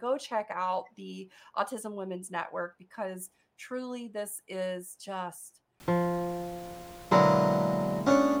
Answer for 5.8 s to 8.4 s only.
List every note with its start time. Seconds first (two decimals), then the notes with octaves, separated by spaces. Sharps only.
5.88 F3
7.11 B2 D3 F#3 G#3 A#3 E4
8.07 B3 C#4 D4 C#5